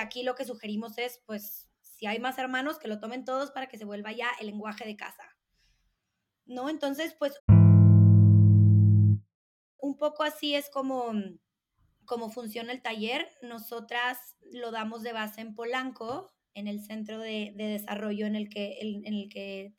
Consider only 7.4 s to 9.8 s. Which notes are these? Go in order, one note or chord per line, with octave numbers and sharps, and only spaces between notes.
G#2 E3